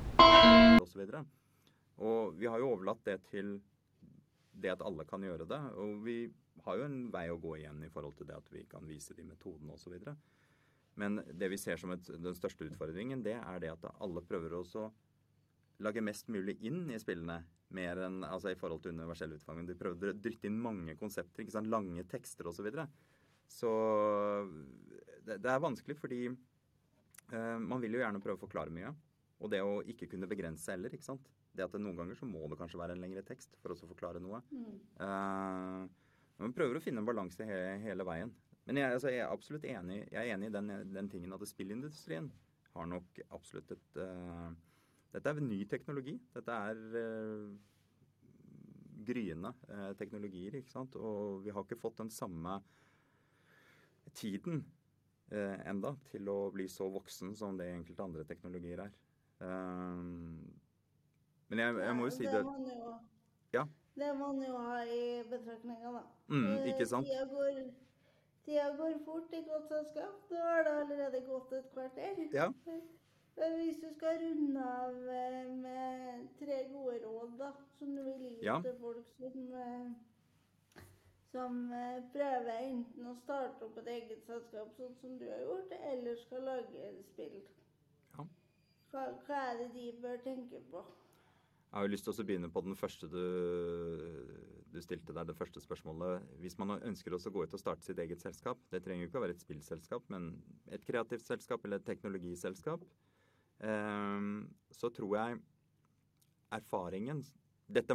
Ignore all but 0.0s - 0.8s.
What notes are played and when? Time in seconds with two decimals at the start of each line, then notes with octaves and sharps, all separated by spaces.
0.19 E4 C6
0.43 A#3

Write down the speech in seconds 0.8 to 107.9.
osv.? Og, og vi har jo overlatt det til det at alle kan gjøre det. Og vi har jo en vei å gå igjen i forhold til det at vi kan vise de metodene osv. Men det vi ser som et, den største utfordringen, det er det at alle prøver å lage mest mulig inn i spillene mer enn altså i forhold til universell utfanging. De prøvde å dytte inn mange konsepter, ikke sant? lange tekster osv. Så, videre. så det, det, er vanskelig fordi uh, man vil jo gjerne prøve å forklare mye. Og det å ikke kunne begrense heller. ikke sant? Det at det Noen ganger så må det kanskje være en lengre tekst for å forklare noe. Mm. Uh, man prøver å finne en balanse he, hele veien. Men jeg, altså, jeg, er absolutt enig, jeg er enig i den, den tingen at spillindustrien har nok absolutt et uh, dette er ny teknologi. Dette er eh, gryende eh, teknologier, ikke sant. Og vi har ikke fått den samme tiden eh, enda til å bli så voksen som det enkelte andre teknologier er. Uh, men jeg, jeg, må jo si det Ja. Det må man jo ha i betraktninga, da. Mm, ikke sant? Tida går, tida går fort i godt selskap. Da har det allerede gått et kvarter. Ja. Hvis du skal runde av eh, med tre gode råd da, som du vil gi ja. til folk som, eh, som eh, prøver enten å starte opp et eget selskap, sånn som du har gjort, eller skal lage spill, ja. hva, hva, er det de bør tenke på? Jeg har jo lyst til å begynne på den første du, du stilte der, det første spørsmålet. Hvis man ønsker å gå ut og starte sitt eget selskap, det trenger jo ikke å være et spillselskap, men et kreativt selskap eller et teknologiselskap, så tror jeg erfaringen Dette